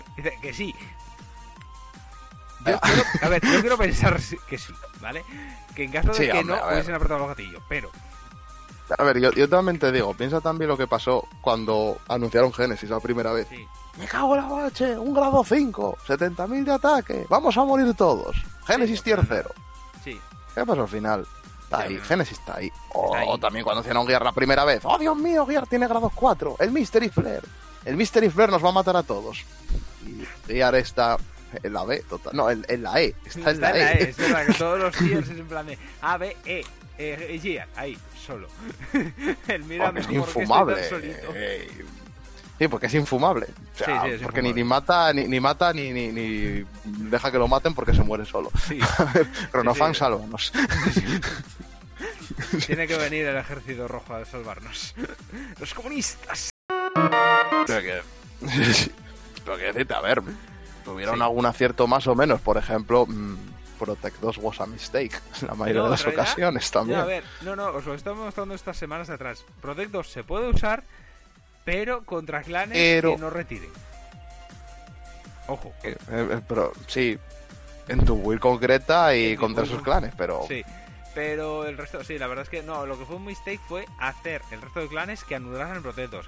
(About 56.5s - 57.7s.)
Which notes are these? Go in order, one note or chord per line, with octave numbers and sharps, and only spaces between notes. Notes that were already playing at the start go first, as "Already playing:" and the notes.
F#4
E3 D#4 C#5
A#4 D5 F5 A#5
D#4 C6